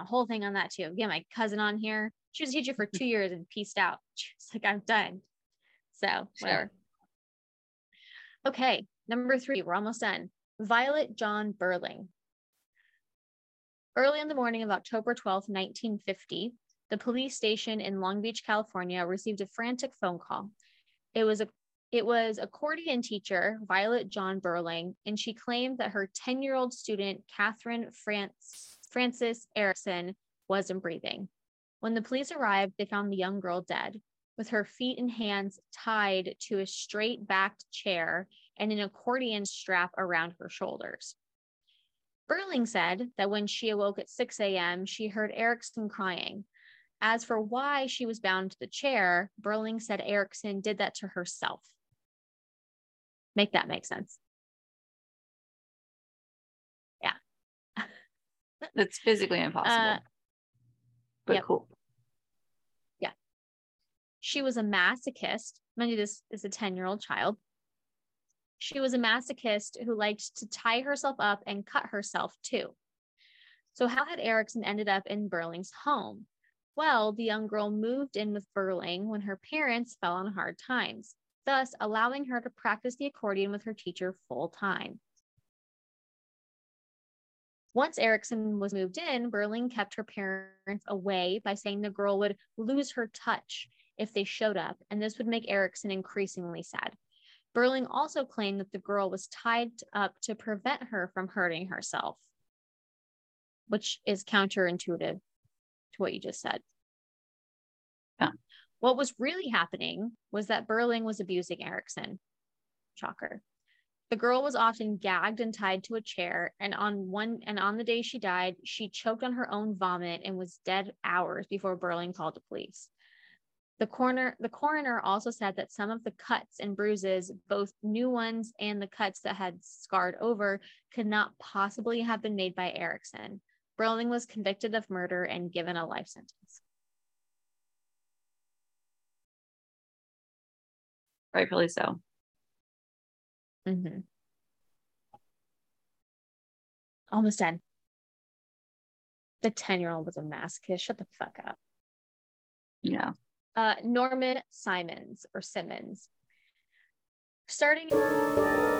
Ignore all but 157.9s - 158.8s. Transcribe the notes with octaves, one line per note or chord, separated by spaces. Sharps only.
D4 D#4 A4 A#4 C#5 D5
G4 A4 D5 D#5
A#4 B4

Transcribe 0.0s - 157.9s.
a whole thing on that too get my cousin on here she was a teacher for two years and pieced out. She's like, I'm done. So whatever. Okay, number three, we're almost done. Violet John Burling. Early in the morning of October 12, 1950, the police station in Long Beach, California received a frantic phone call. It was a it was accordion teacher Violet John Burling, and she claimed that her 10-year-old student, Catherine France, Frances Erickson, wasn't breathing. When the police arrived, they found the young girl dead, with her feet and hands tied to a straight backed chair and an accordion strap around her shoulders. Burling said that when she awoke at 6 a.m., she heard Erickson crying. As for why she was bound to the chair, Burling said Erickson did that to herself. Make that make sense. Yeah. That's physically impossible. Uh, but yep. cool. Yeah. She was a masochist. Mind you, this is a 10 year old child. She was a masochist who liked to tie herself up and cut herself too. So, how had Erickson ended up in Burling's home? Well, the young girl moved in with Burling when her parents fell on hard times, thus allowing her to practice the accordion with her teacher full time. Once Erickson was moved in, Burling kept her parents away by saying the girl would lose her touch if they showed up, and this would make Erickson increasingly sad. Burling also claimed that the girl was tied up to prevent her from hurting herself, which is counterintuitive to what you just said. Yeah. What was really happening was that Burling was abusing Erickson. Shocker. The girl was often gagged and tied to a chair, and on one and on the day she died, she choked on her own vomit and was dead hours before Burling called the police. The coroner, the coroner also said that some of the cuts and bruises, both new ones and the cuts that had scarred over, could not possibly have been made by Erickson. Burling was convicted of murder and given a life sentence. Rightfully so. Mm-hmm. Almost done. The 10 year old was a masochist. Shut the fuck up. Yeah. Uh, Norman Simons or Simmons. Starting